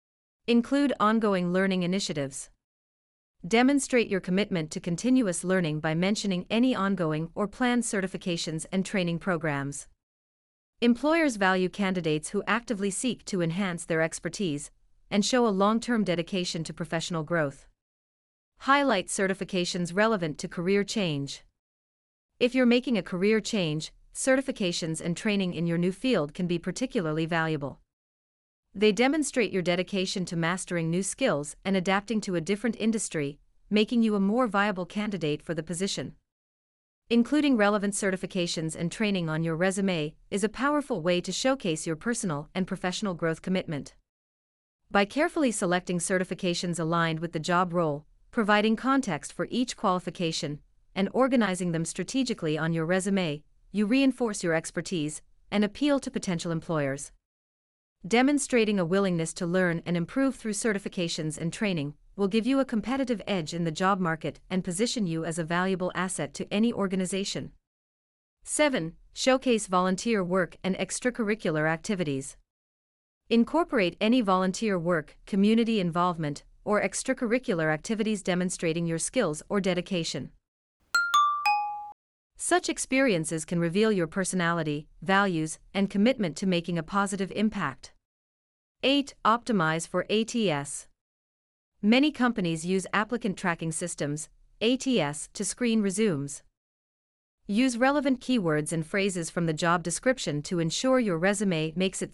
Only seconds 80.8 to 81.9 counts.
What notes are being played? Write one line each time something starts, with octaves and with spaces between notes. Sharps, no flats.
F6
D6
G#5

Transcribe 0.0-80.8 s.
Include ongoing learning initiatives. Demonstrate your commitment to continuous learning by mentioning any ongoing or planned certifications and training programs. Employers value candidates who actively seek to enhance their expertise and show a long term dedication to professional growth. Highlight certifications relevant to career change. If you're making a career change, certifications and training in your new field can be particularly valuable. They demonstrate your dedication to mastering new skills and adapting to a different industry, making you a more viable candidate for the position. Including relevant certifications and training on your resume is a powerful way to showcase your personal and professional growth commitment. By carefully selecting certifications aligned with the job role, providing context for each qualification, and organizing them strategically on your resume, you reinforce your expertise and appeal to potential employers. Demonstrating a willingness to learn and improve through certifications and training will give you a competitive edge in the job market and position you as a valuable asset to any organization. 7. Showcase volunteer work and extracurricular activities. Incorporate any volunteer work, community involvement, or extracurricular activities demonstrating your skills or dedication.